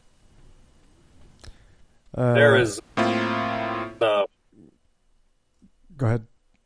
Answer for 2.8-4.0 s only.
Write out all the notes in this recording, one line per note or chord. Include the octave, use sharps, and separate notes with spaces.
A2 A#3 C4 E4 F4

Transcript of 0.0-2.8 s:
Uh, There is.